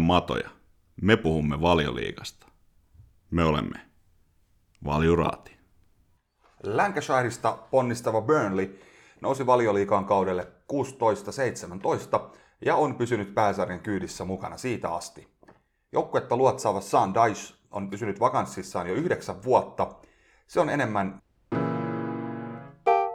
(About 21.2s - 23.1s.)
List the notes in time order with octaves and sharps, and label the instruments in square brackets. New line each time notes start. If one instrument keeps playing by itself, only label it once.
[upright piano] A#2 E4 [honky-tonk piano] C#3 E3
[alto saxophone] G4 [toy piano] A#4 F5 A5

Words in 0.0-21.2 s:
matoja. Me puhumme valioliigasta. Me olemme valjuraati. Lancashiresta ponnistava Burnley nousi valioliikaan kaudelle 16-17 ja on pysynyt pääsarjan kyydissä mukana siitä asti. Joukkuetta luotsaava San Dyche on pysynyt vakanssissaan jo yhdeksän vuotta. Se on enemmän